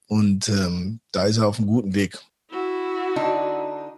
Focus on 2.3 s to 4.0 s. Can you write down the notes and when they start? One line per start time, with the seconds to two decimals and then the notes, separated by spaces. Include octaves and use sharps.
2.51 E4 F#4
3.16 D3 D4 D#4